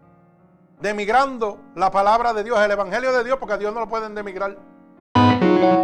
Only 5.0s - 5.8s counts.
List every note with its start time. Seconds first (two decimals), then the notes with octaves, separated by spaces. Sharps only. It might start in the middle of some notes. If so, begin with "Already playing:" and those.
5.15 G#2 B3 B5
5.41 F#3 D#4 F4 G#4
5.62 E4 C#5 F#5